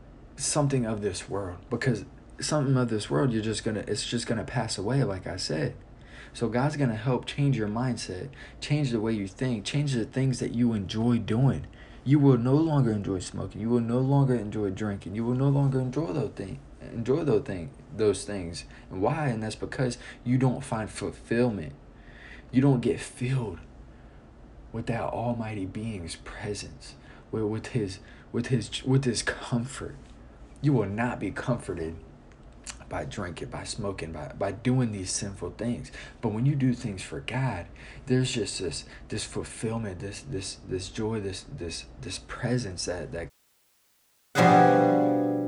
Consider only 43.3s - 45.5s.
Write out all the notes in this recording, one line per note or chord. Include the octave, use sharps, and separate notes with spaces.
B2 F3 G3 D4 G#4 F#5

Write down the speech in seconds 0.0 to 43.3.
something of this world because something of this world you're just gonna it's just gonna pass away like i said so god's gonna help change your mindset change the way you think change the things that you enjoy doing you will no longer enjoy smoking you will no longer enjoy drinking you will no longer enjoy those things enjoy those things those things. And why? And that's because you don't find fulfillment. You don't get filled with that almighty being's presence with, with his with his with his comfort. You will not be comforted by drinking, by smoking, by, by doing these sinful things. But when you do things for God, there's just this this fulfillment, this this this joy, this this this presence that, that